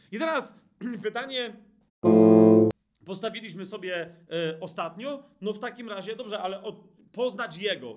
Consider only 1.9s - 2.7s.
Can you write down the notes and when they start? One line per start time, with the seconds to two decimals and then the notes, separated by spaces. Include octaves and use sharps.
2.04 A2 F3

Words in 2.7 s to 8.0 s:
postawiliśmy sobie e, ostatnio. No w takim razie, dobrze, ale poznać Jego.